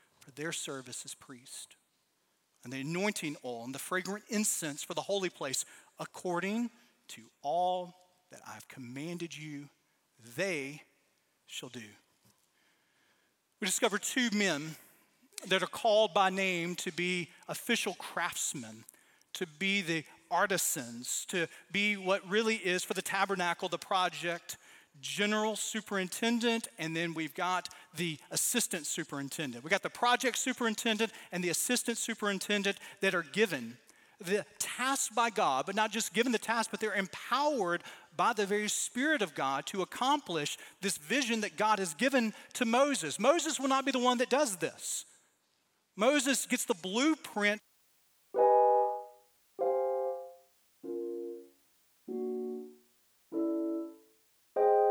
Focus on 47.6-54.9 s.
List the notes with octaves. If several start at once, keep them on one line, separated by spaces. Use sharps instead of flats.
G4 B4 D#5 G#5
G4 C5 F5 G#5
C#4 F4 A#4
A#3 D4 F#4
C#4 E4 A4 D5
G#4 C5 D#5 G5